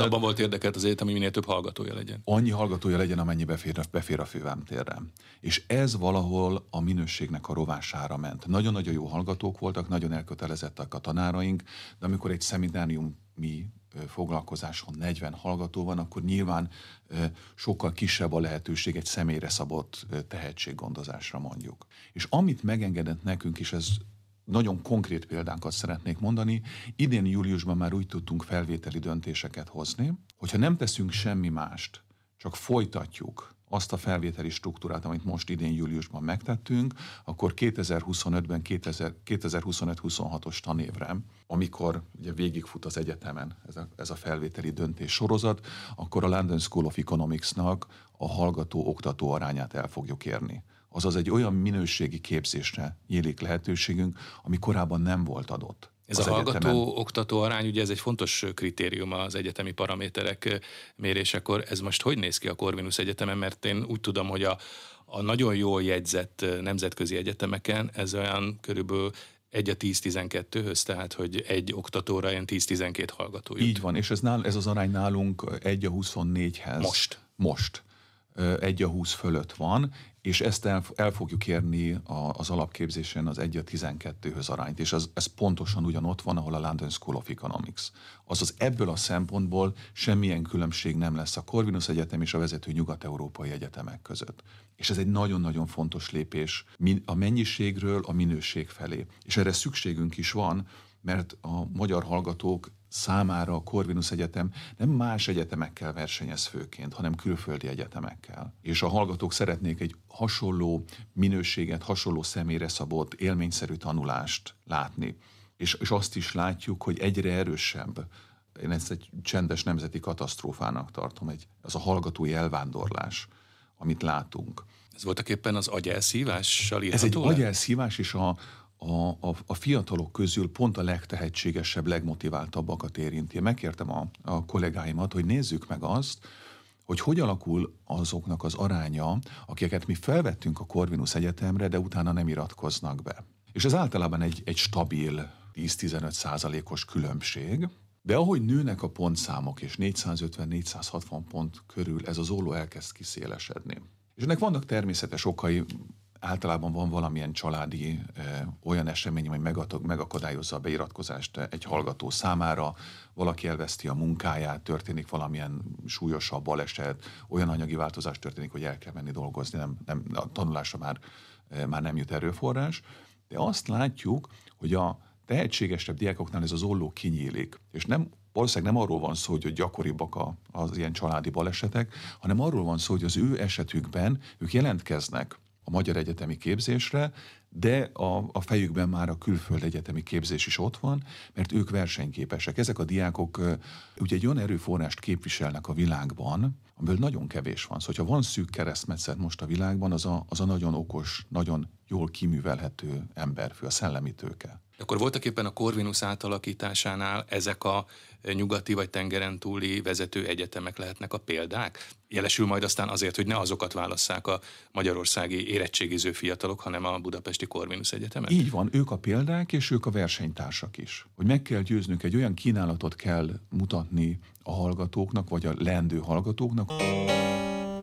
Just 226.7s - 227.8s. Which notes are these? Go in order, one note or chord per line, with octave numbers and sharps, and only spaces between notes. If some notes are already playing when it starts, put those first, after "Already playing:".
Already playing: D#3
G2 D#4
G3 C#4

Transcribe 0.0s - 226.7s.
De abban volt érdekelt az egyetem, hogy minél több hallgatója legyen. Annyi hallgatója legyen, amennyi befér, befér a fővámtérre. És ez valahol a minőségnek a rovására ment. Nagyon-nagyon jó hallgatók voltak, nagyon elkötelezettek a tanáraink, de amikor egy szeminárium mi foglalkozáson 40 hallgató van, akkor nyilván sokkal kisebb a lehetőség egy személyre szabott tehetséggondozásra mondjuk. És amit megengedett nekünk, és ez nagyon konkrét példánkat szeretnék mondani. Idén júliusban már úgy tudtunk felvételi döntéseket hozni, hogyha nem teszünk semmi mást, csak folytatjuk azt a felvételi struktúrát, amit most idén júliusban megtettünk, akkor 2025-ben 2025-26-os tanévre, amikor ugye végigfut az egyetemen ez a, ez a felvételi döntés sorozat, akkor a London School of Economics-nak a hallgató-oktató arányát el fogjuk érni. Azaz egy olyan minőségi képzésre nyílik lehetőségünk, ami korábban nem volt adott. Ez a hallgató-oktató arány, ugye ez egy fontos kritérium az egyetemi paraméterek mérésekor. Ez most hogy néz ki a Corvinus Egyetemen? Mert én úgy tudom, hogy a, a nagyon jól jegyzett nemzetközi egyetemeken ez olyan körülbelül egy a 10-12-höz, tehát hogy egy oktatóra ilyen 10-12 hallgató jut. Így van, és ez, nál, ez az arány nálunk egy a 24-hez. Most. Most. Egy a 20 fölött van, és ezt el, el fogjuk érni a, az alapképzésen az 1 a 12-höz arányt, és az, ez pontosan ugyanott van, ahol a London School of Economics. Azaz ebből a szempontból semmilyen különbség nem lesz a Corvinus Egyetem és a vezető nyugat-európai egyetemek között. És ez egy nagyon-nagyon fontos lépés a mennyiségről a minőség felé. És erre szükségünk is van, mert a magyar hallgatók számára a Corvinus Egyetem nem más egyetemekkel versenyez főként, hanem külföldi egyetemekkel. És a hallgatók szeretnék egy hasonló minőséget, hasonló személyre szabott, élményszerű tanulást látni. És, és azt is látjuk, hogy egyre erősebb én ezt egy csendes nemzeti katasztrófának tartom, egy, az a hallgatói elvándorlás, amit látunk. Ez voltak éppen az agyelszívással Ez egy agyelszívás, és a, a, a, a fiatalok közül pont a legtehetségesebb, legmotiváltabbakat érinti. Megkértem a, a kollégáimat, hogy nézzük meg azt, hogy hogy alakul azoknak az aránya, akiket mi felvettünk a Corvinus Egyetemre, de utána nem iratkoznak be. És ez általában egy, egy stabil 10-15 százalékos különbség, de ahogy nőnek a pontszámok, és 450-460 pont körül ez az olló elkezd kiszélesedni. És ennek vannak természetes okai, általában van valamilyen családi e, olyan esemény, ami megakadályozza a beiratkozást egy hallgató számára, valaki elveszti a munkáját, történik valamilyen súlyosabb baleset, olyan anyagi változás történik, hogy el kell menni dolgozni, nem, nem, a tanulásra már, e, már nem jut erőforrás. De azt látjuk, hogy a tehetségesebb diákoknál ez az olló kinyílik, és nem valószínűleg nem arról van szó, hogy gyakoribbak az ilyen családi balesetek, hanem arról van szó, hogy az ő esetükben ők jelentkeznek a magyar egyetemi képzésre, de a, a fejükben már a külföld egyetemi képzés is ott van, mert ők versenyképesek. Ezek a diákok ugye egy olyan erőforrást képviselnek a világban, amiből nagyon kevés van. Szóval, ha van szűk keresztmetszet most a világban, az a, az a nagyon okos, nagyon jól kiművelhető emberfő, a szellemi tőke. Akkor voltak éppen a Corvinus átalakításánál ezek a nyugati vagy tengeren túli vezető egyetemek lehetnek a példák? Jelesül majd aztán azért, hogy ne azokat válasszák a magyarországi érettségiző fiatalok, hanem a budapesti Corvinus Egyetemet? Így van, ők a példák, és ők a versenytársak is. Hogy meg kell győznünk, egy olyan kínálatot kell mutatni a hallgatóknak, vagy a leendő hallgatóknak,